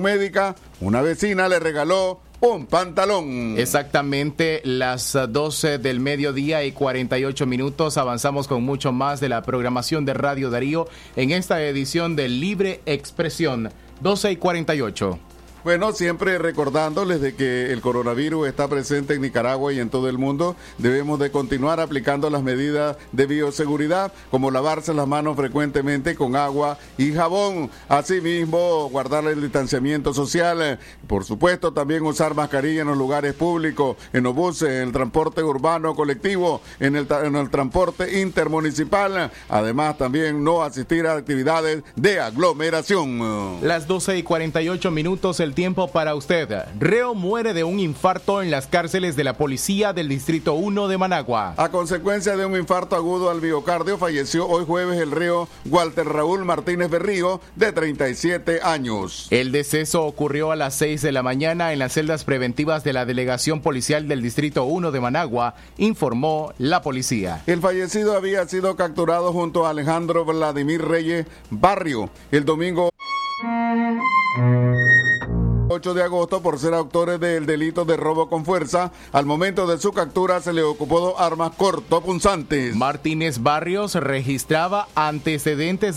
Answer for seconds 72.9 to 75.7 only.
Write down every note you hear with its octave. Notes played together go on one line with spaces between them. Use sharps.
C#6
A#3
C6
B2
A#6
A#1